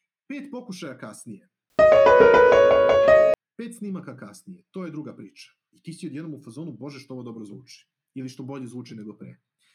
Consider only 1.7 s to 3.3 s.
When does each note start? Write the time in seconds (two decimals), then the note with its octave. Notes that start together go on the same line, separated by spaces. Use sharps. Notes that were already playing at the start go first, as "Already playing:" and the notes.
1.79 D#5
1.92 C#5
2.06 B4
2.20 A#4
2.34 B4
2.52 C#5
2.71 C#5
2.89 C#5
3.08 D#5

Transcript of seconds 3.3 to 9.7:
pet snimaka kasnije, to je druga priča. I ti si odjednom u fazonu, bože što ovo dobro zvuči. Ili što bolje zvuči nego pre.